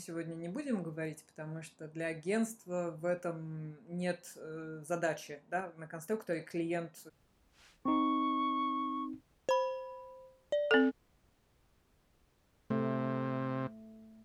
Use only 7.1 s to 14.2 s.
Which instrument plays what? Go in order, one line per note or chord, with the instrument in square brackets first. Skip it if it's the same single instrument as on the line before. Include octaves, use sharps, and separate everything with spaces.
[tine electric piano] C4 D#4 [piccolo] C#6
[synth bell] C5 B5
D5
[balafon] C4 A4
[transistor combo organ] C3 [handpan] A3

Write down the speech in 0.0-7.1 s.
сегодня не будем говорить, потому что для агентства в этом нет э, задачи. Да? На конструкторе клиент